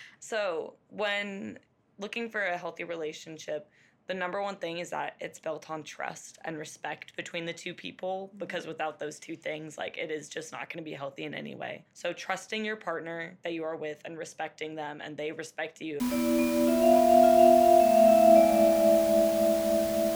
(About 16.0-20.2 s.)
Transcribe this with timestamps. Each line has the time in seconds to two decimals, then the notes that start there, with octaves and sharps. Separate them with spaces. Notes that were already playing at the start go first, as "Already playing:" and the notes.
Already playing: B3
16.11 E4 D5
16.39 B3
16.67 F4 E5
16.82 F5
16.95 B3 E5
17.09 F5
17.23 F4 E5
17.38 F5
17.43 E5
17.51 B3
17.62 F5
17.80 A3 E5
17.94 F5
18.08 E4 E5
18.22 E5
18.36 G#3 D5
18.55 E5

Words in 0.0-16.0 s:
So, when looking for a healthy relationship, the number one thing is that it's built on trust and respect between the two people because without those two things, like it is just not going to be healthy in any way. So, trusting your partner that you are with and respecting them and they respect you